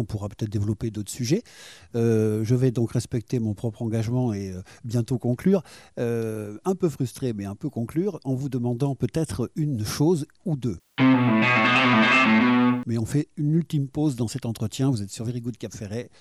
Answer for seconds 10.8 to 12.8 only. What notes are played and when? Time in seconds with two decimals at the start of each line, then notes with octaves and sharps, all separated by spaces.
11.00 C3
11.14 B2
11.28 A2
11.42 B2
11.56 A2
11.65 B2
11.75 C3
11.84 B2
11.93 A2
12.02 B2
12.12 C3
12.26 A2
12.41 B2